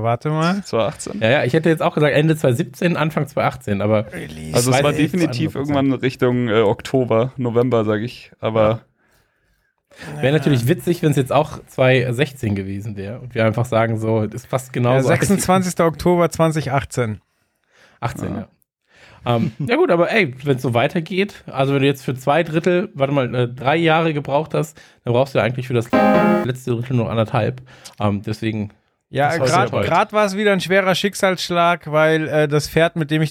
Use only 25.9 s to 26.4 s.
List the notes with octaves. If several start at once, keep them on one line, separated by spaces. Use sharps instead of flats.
G#3 C4
F3 G#3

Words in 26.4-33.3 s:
letzte Drittel nur anderthalb. Ähm, deswegen, Ja, gerade war es wieder ein schwerer Schicksalsschlag, weil äh, das Pferd, mit dem ich